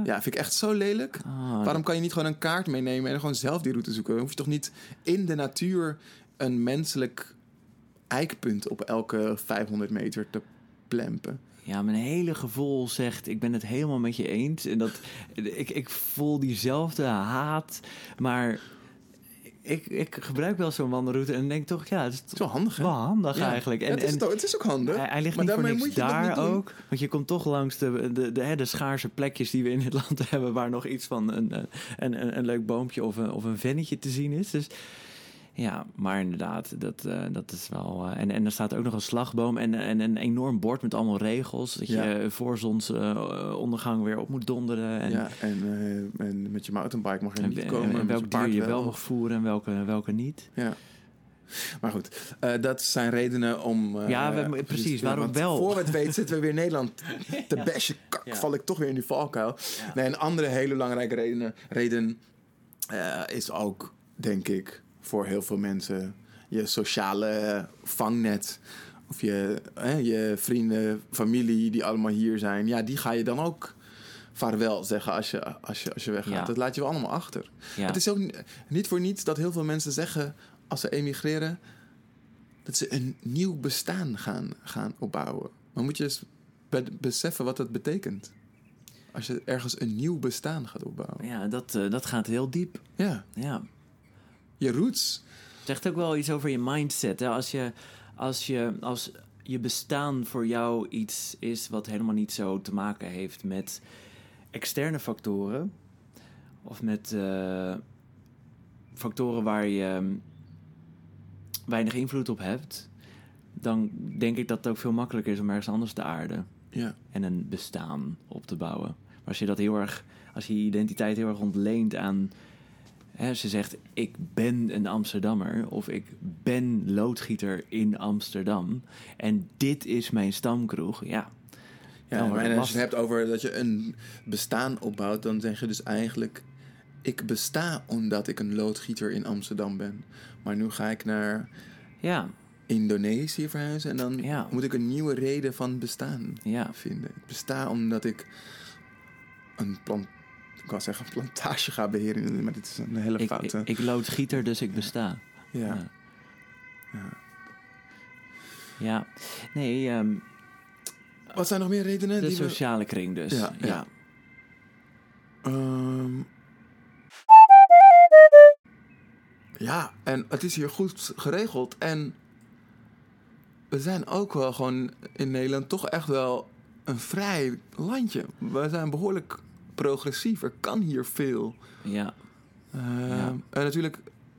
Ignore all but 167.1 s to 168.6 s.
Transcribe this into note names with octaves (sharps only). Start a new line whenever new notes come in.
A5
G5
F5
G5
F5
D#5
D5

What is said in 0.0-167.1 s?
Ja, vind ik echt zo lelijk. Oh, Waarom kan je niet gewoon een kaart meenemen en gewoon zelf die route zoeken? Dan hoef je toch niet in de natuur een menselijk eikpunt op elke 500 meter te plempen? Ja, mijn hele gevoel zegt, ik ben het helemaal met je eens. En dat, ik, ik voel diezelfde haat, maar ik, ik gebruik wel zo'n wandelroute en denk toch, ja, het is wel handig, wel handig Ja. eigenlijk. Ja, En, het, is en toch- het is ook handig. hij, hij ligt maar niet voor niks moet je dat daar ook. Want je komt toch langs de, de, de, de schaarse plekjes die we in het land hebben... waar nog iets van een, een, een, een leuk boompje of een, of een vennetje te zien is. Dus ja, maar inderdaad, dat, eh, dat is wel... eh, en, en er staat ook nog een slagboom en, en een enorm bord met allemaal regels. Dat Ja. je voor zonsondergang weer op moet donderen. En, ja, en, eh, en met je mountainbike mag je en, niet en- komen. en met welk je dier je wel mag voeren en welke, welke niet. Ja. Maar goed, dat zijn redenen om... Ja, we- precies, ja, waarom wel? Voor we het weten zitten we weer Nederland te bashen. Kak, Ja. val ik toch weer in die valkuil. Nee, een andere hele belangrijke reden, reden is ook, denk ik, voor heel veel mensen... je sociale vangnet. Of je, hè, je vrienden, familie die allemaal hier zijn. Ja, die ga je dan ook vaarwel zeggen als je, als je, als je weggaat. Ja. Dat laat je wel allemaal achter. Ja. Het is ook ni- niet voor niets dat heel veel mensen zeggen als ze emigreren dat ze een nieuw bestaan gaan, gaan opbouwen. Maar moet je eens be- beseffen wat dat betekent. Als je ergens een nieuw bestaan gaat opbouwen. Ja, dat, eh, dat gaat heel diep. Ja, Ja. Je roots. zegt ook wel iets over je mindset. Hè? Als, je, als, je, als je bestaan voor jou iets is wat helemaal niet zo te maken heeft met externe factoren. Of met eh, factoren waar je ehm, weinig invloed op hebt. Dan denk ik dat het ook veel makkelijker is om ergens anders te aarden. Ja, En een bestaan op te bouwen. Maar als je dat heel erg, als je je identiteit heel erg ontleent aan. Hè, ze zegt, ik ben een Amsterdammer. Of ik ben loodgieter in Amsterdam. En dit is mijn stamkroeg. Ja. ja en als je het hebt over dat je een bestaan opbouwt, dan zeg je dus eigenlijk: Ik besta omdat ik een loodgieter in Amsterdam ben. Maar nu ga ik naar Ja, Indonesië verhuizen en dan Ja. moet ik een nieuwe reden van bestaan ja. vinden. Ik besta omdat ik een plant, ik kan zeggen plantage ga beheren, maar dit is een hele Ik, ik, foute. ik loodgieter, dus ik besta. ja. Ja. Ja. Nee, ehm, Wat zijn nog meer redenen? de die we- sociale kring dus. Ja, Ja, ja. Ehm,